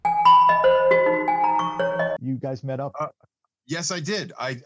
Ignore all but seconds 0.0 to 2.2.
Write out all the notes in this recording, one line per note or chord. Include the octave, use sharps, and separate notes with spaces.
G#5
B5
D#5
C5
F#4
D#4
G#5
A#5
C#6
C#5
D#5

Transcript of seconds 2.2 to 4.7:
You guys met up. Uh, yes, I did. I